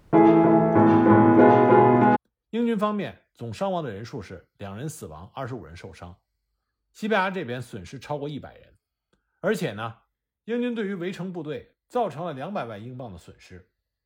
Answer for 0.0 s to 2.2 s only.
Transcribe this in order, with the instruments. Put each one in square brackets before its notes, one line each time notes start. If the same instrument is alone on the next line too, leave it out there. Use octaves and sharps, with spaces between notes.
[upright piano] E3 A3 E4 G#4
E3 A3 E4 G#4
A2 G#3 B3
A2 G#3 B3
B2 G#3 B3 F4 G#4
B2 G#3 B3 F4 G#4
G#3